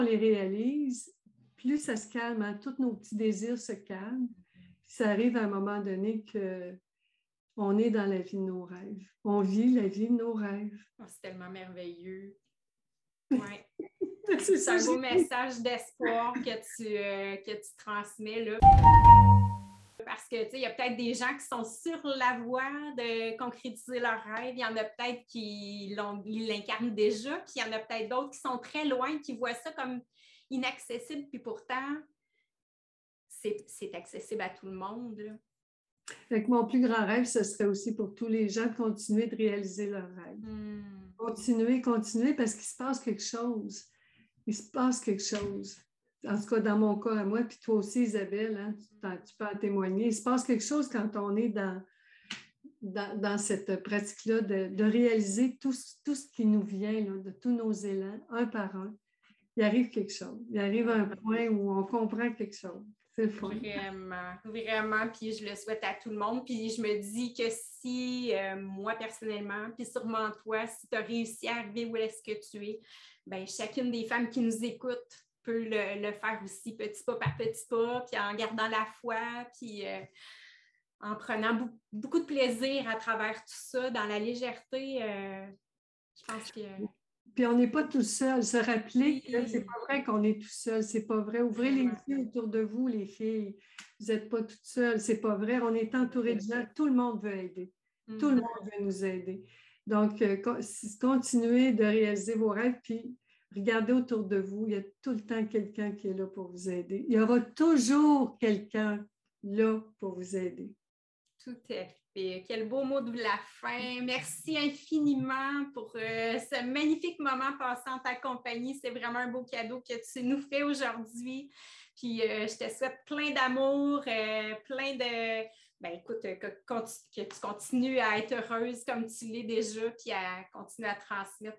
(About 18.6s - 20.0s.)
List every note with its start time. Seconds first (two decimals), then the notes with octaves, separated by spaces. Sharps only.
18.62 E2 G5
18.72 G2
18.78 A#2
18.83 G#2 A#5
18.94 A#2
19.04 G2 A#5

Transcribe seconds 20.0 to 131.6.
parce que il y a peut-être des gens qui sont sur la voie de concrétiser leurs rêves. Il y en a peut-être qui l'incarnent déjà, puis il y en a peut-être d'autres qui sont très loin, qui voient ça comme inaccessible, puis pourtant, c'est accessible à tout le monde. Là mon plus grand rêve, ce serait aussi pour tous les gens de continuer de réaliser leurs rêves. Hmm. Continuer, continuer, parce qu'il se passe quelque chose. Il se passe quelque chose. En tout cas, dans mon cas à moi, puis toi aussi, Isabelle, hein, tu, peux en témoigner. Il se passe quelque chose quand on est dans, dans, cette pratique-là de, réaliser tout, tout, ce qui nous vient, de tous nos élans, un par un. Il arrive quelque chose. Il arrive un point où on comprend quelque chose. C'est Vraiment, vraiment. Puis je le souhaite à tout le monde. Puis je me dis que si euh, moi personnellement, puis sûrement toi, si tu as réussi à arriver où est-ce que tu es, bien, chacune des femmes qui nous écoutent peut le, faire aussi, petit pas par petit pas, puis en gardant la foi, puis euh, en prenant beaucoup, de plaisir à travers tout ça, dans la légèreté. Euh, je pense que puis on n'est pas tout seul. Se rappeler que c'est pas vrai qu'on est tout seul. C'est pas vrai. Ouvrez les yeux autour de vous, les filles. Vous n'êtes pas toutes seules. C'est pas vrai. On est entouré de gens. Tout le monde veut aider. Tout le mm. monde veut nous aider. Donc, euh, continuez de réaliser vos rêves, puis regardez autour de vous. Il y a tout le temps quelqu'un qui est là pour vous aider. Il y aura toujours quelqu'un là pour vous aider. Tout à fait. Quel beau mot de la fin. Merci infiniment pour euh, ce magnifique moment passé en ta compagnie. C'est vraiment un beau cadeau que tu nous fais aujourd'hui. Puis euh, je te souhaite plein d'amour, euh, plein de. Ben écoute, que, tu continues à être heureuse comme tu l'es déjà, puis à continuer à transmettre